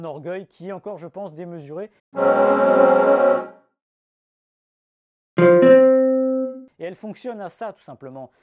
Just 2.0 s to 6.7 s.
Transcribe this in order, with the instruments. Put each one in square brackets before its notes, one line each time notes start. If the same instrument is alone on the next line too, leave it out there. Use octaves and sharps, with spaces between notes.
[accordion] B2 F#3 G#3 C4 C#4
[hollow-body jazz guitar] F3
C4